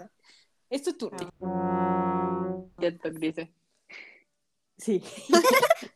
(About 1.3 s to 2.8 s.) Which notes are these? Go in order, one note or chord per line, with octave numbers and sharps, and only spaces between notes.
F#2 F3 F#3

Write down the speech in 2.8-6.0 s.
TikTok dice. Sí.